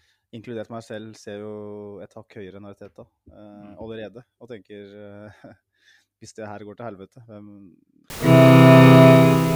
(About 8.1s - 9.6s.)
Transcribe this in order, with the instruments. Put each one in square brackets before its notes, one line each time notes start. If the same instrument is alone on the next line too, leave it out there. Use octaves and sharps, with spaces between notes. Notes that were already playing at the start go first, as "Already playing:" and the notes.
[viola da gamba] C3 E3 G#4